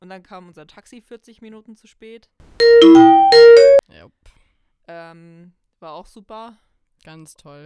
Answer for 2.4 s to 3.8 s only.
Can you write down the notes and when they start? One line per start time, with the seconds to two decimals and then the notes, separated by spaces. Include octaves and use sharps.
2.60 A#4
2.82 E4
2.95 G5
3.32 A#4
3.57 C#5